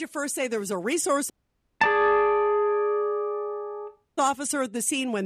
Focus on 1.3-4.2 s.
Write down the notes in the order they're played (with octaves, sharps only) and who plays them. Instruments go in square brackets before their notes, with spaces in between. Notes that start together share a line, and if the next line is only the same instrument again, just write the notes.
[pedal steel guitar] G#4 D5 A5